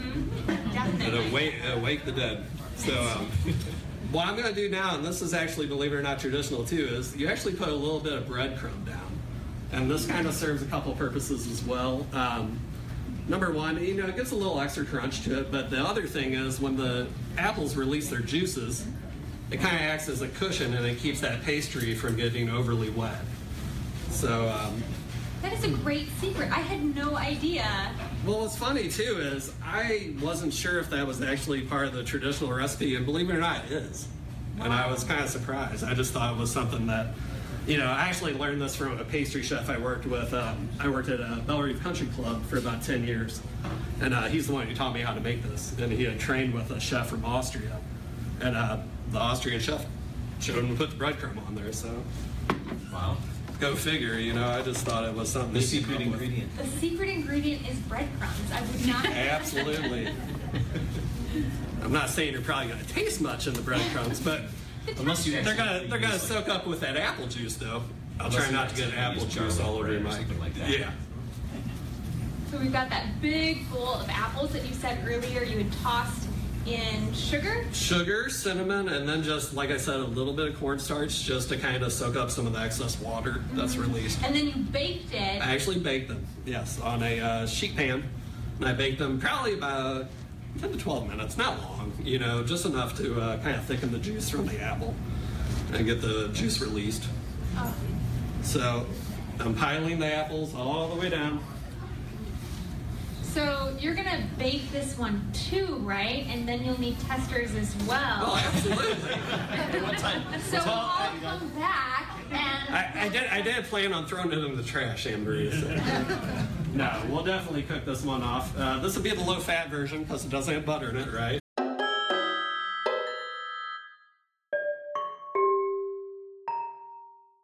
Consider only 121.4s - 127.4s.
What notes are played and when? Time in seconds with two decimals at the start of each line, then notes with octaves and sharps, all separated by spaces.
121.58 C4 F#4 E5
121.79 G#4 D#5 E6 G#6 G7
122.10 F#3 E4 D#6 G6 B6
122.86 B4 C5 D#5
123.07 A6
124.53 D5
124.95 C#6
125.35 G4
126.48 A#5